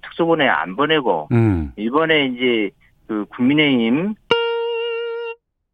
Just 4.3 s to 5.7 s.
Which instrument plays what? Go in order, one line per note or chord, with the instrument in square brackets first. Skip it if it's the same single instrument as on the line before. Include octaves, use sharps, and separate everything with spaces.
[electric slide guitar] A#4